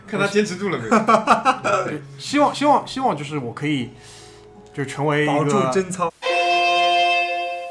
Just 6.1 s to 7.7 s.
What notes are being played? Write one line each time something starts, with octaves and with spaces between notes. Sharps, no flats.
F4 C5